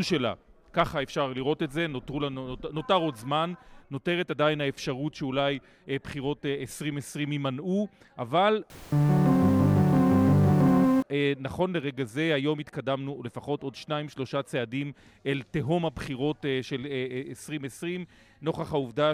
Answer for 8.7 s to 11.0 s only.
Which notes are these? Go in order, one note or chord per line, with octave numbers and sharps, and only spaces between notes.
D3
F#3
C4
G2
D3
F#3
C4
G2
D3
F#3
C4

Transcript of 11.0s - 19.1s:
אה, נכון לרגע זה היום התקדמנו לפחות עוד שניים שלושה צעדים אל תהום הבחירות אה, של אה, 2020 נוכח העובדה